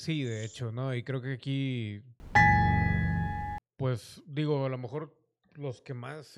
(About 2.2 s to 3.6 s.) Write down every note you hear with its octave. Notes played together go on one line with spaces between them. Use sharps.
C#2 F#2 A#2 E3 G#5 A6 B6